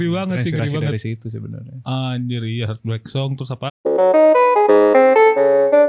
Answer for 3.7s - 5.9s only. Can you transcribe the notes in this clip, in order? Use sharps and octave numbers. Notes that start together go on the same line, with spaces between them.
D2
F#3
D#4
B4
G#4
G#2
C4
A4
C#3
D4